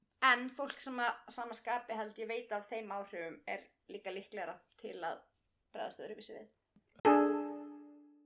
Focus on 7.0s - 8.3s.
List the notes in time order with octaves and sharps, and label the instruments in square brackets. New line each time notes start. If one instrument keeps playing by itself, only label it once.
[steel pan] D4 G#4 A4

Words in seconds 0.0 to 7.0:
En fólk sem að sama skapi held ég veit af þeim áhrifum er líka líklega til að bregðast öðruvísi við.